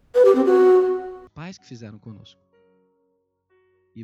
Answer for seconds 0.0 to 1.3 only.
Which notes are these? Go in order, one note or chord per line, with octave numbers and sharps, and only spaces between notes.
B4
G4
C4
F#4